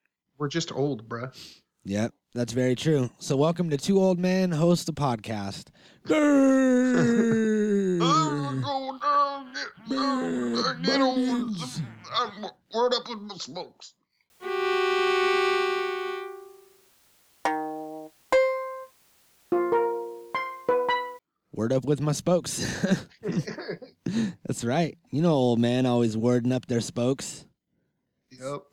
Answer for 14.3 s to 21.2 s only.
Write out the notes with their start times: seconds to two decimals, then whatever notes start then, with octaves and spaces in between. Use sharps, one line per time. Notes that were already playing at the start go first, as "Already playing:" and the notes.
14.46 F#4 G4
17.45 D#3
18.32 C5
19.52 F4
19.72 A#4
20.35 C6
20.69 B4
20.89 B5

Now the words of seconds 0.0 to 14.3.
we're just old, bruh. yep that's very true. So welcome to two old men host a podcast. Oh, Word up with my smokes.